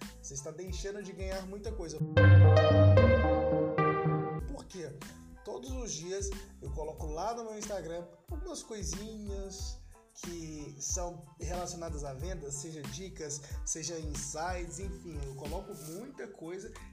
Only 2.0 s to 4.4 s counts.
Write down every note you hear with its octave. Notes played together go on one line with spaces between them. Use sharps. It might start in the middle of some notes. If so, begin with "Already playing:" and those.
Already playing: D#3
G2 C5
D#3
D#5
G2
D#2 C5
D#3
D#3
D#3 G4
D#3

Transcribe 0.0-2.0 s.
Você está deixando de ganhar muita coisa.